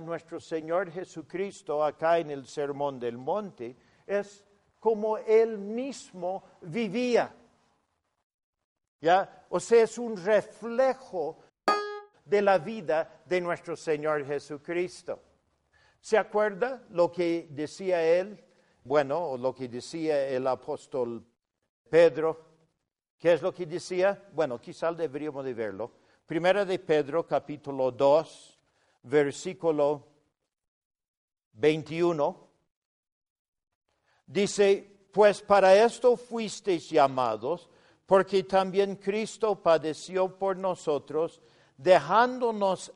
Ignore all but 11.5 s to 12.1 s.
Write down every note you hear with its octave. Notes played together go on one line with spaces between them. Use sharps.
G#4